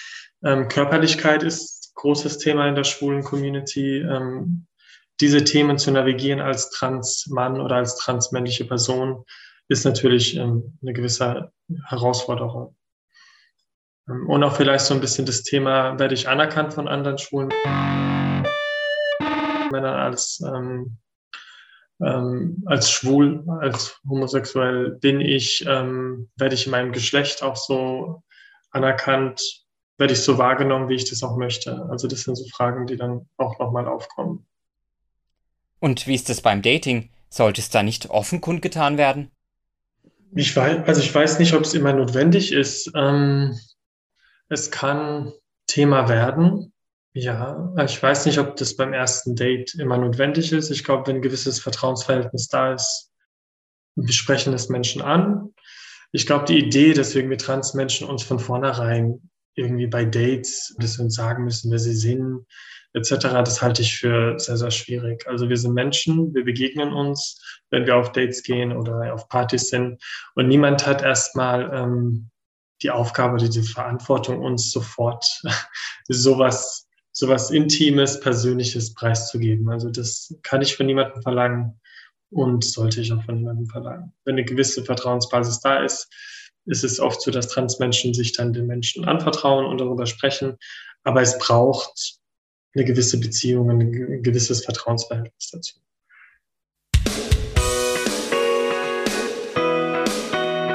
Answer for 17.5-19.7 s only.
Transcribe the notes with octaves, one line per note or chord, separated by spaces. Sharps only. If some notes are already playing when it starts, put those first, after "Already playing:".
A4
F#2 C#3
D5
D4 D#4